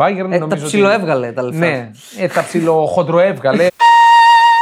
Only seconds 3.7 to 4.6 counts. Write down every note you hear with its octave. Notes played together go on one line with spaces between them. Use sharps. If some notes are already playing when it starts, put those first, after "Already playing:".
A#5